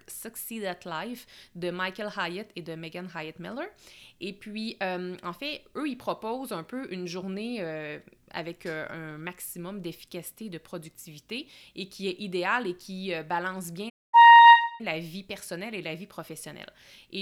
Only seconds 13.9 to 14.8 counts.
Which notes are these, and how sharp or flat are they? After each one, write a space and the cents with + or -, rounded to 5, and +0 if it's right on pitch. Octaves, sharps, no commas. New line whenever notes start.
A#5 +5